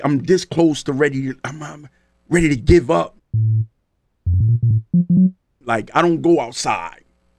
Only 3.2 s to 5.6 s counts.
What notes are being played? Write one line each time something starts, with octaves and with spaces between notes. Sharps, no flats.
A2
F2
F#2
A2
A#2
A#2
A2
F3
F3
F#3